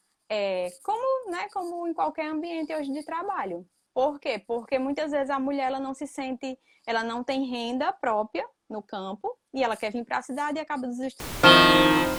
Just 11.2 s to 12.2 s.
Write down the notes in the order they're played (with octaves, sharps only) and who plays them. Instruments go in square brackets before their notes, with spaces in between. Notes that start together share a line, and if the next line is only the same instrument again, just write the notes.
[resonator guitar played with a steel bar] D#3 [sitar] F3 [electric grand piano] C4 D#4 E4 [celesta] F6 E7 G7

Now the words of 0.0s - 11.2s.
é, como, né, como em qualquer ambiente hoje de trabalho. Por quê? Porque muitas vezes a mulher ela não se sente, ela não tem renda própria no campo e ela quer vir para a cidade e acaba